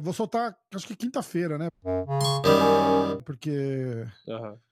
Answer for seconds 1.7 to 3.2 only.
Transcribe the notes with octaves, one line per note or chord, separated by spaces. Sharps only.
F#2
C#3
C6 C#6
F#2 D#3 G3
C#4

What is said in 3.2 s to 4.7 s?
Porque uhum.